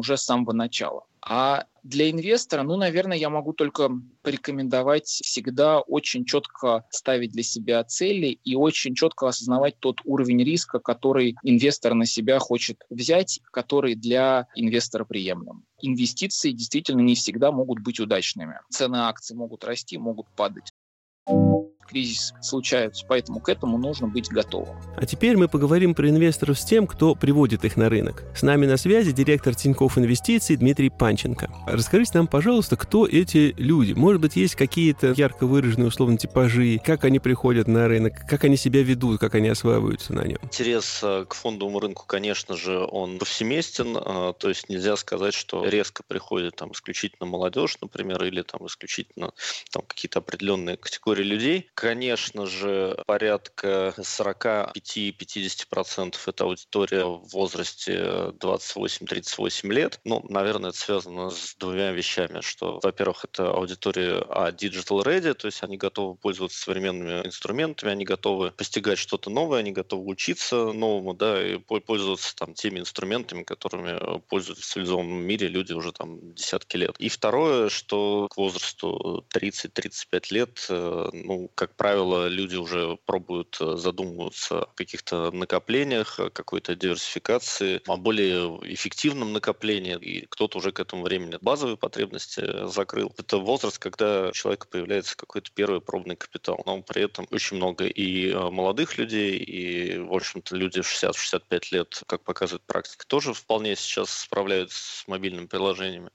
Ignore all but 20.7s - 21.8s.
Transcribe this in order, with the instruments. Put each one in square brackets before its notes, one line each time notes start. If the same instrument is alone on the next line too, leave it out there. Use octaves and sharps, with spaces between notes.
[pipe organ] G#2 E3 G3 C4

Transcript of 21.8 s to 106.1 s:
Кризис случается, поэтому к этому нужно быть готовым. А теперь мы поговорим про инвесторов с тем, кто приводит их на рынок. С нами на связи директор Тинькофф Инвестиций Дмитрий Панченко. Расскажите нам, пожалуйста, кто эти люди? Может быть, есть какие-то ярко выраженные условно типажи, как они приходят на рынок, как они себя ведут, как они осваиваются на нем? Интерес э, к фондовому рынку, конечно же, он повсеместен, э, то есть нельзя сказать, что резко приходит там исключительно молодежь, например, или там исключительно там какие-то определенные категории людей. Конечно же, порядка 45-50% это аудитория в возрасте 28-38 лет. Ну, наверное, это связано с двумя вещами, что, во-первых, это аудитория а digital ready, то есть они готовы пользоваться современными инструментами, они готовы постигать что-то новое, они готовы учиться новому, да, и пользоваться там теми инструментами, которыми пользуются в цивилизованном мире люди уже там десятки лет. И второе, что к возрасту 30-35 лет, э, ну, как правило, люди уже пробуют задумываться о каких-то накоплениях, о какой-то диверсификации, о более эффективном накоплении, и кто-то уже к этому времени базовые потребности закрыл. Это возраст, когда у человека появляется какой-то первый пробный капитал, но при этом очень много и э, молодых людей, и, в общем-то, люди в 60-65 лет, как показывает практика, тоже вполне сейчас справляются с мобильными приложениями.